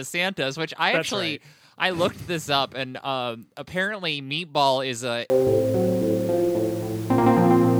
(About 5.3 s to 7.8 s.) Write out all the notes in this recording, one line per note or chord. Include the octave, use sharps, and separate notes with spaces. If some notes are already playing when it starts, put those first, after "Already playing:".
Already playing: C3 C4
A2
F#3
A2
F3
A2
A2
A#2 C4
A#3
C4
F3
C4
A#2